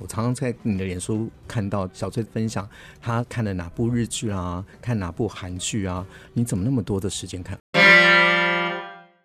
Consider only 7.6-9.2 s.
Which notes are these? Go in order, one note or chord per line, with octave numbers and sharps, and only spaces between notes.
F3 G3